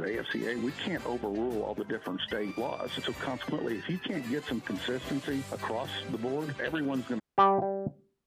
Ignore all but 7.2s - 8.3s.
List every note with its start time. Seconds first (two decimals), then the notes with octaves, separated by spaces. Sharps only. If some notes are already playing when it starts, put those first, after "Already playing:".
7.38 G3 G4
7.62 G3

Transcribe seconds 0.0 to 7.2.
AFCA, we can't overrule all the different state laws. So consequently, if you can't get some consistency across the board, everyone's going